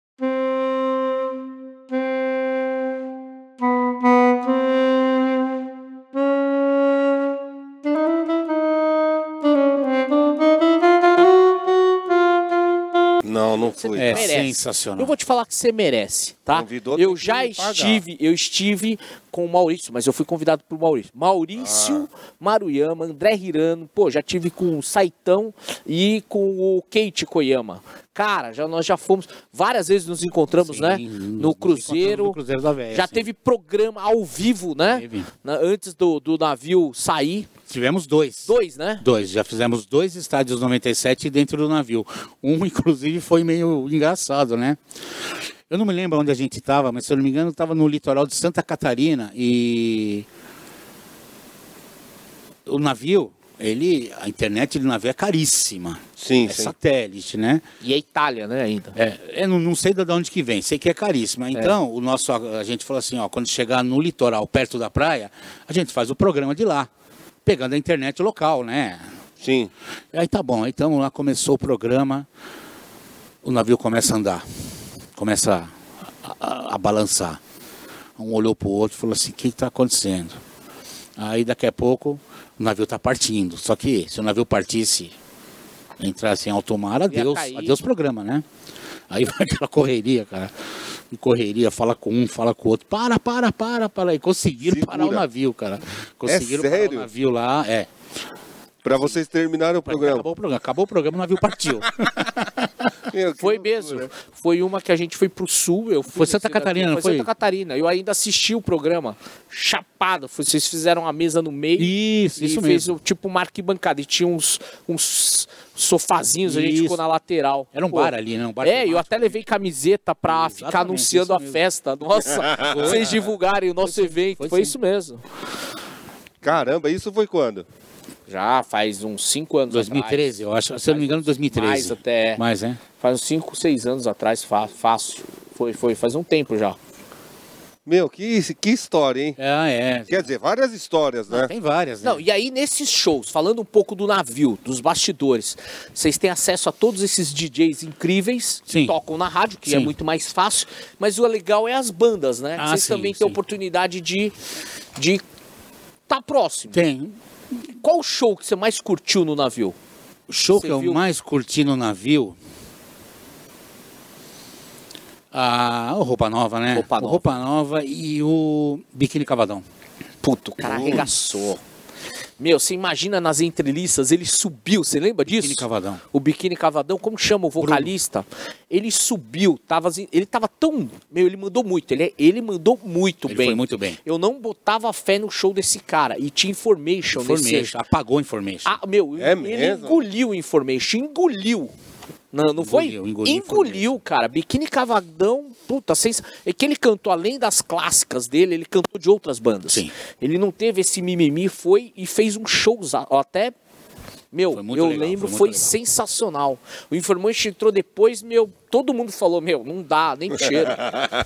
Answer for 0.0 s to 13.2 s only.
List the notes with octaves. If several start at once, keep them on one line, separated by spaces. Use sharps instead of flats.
C4
C4
B3
B3
C4
C#4
D4
D#4
E4
E4
D#4
D4
C#4
C#4
C4
D4
D#4
E4
F4
F4
F4
F#4
F#4
F4
F4
F4